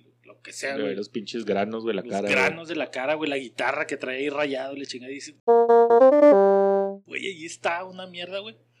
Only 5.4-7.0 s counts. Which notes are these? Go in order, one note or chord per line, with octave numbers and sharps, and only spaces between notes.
A#3
A#3
A#3
C4
D4
D4
G3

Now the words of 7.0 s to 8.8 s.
güey, ahí está una mierda, güey.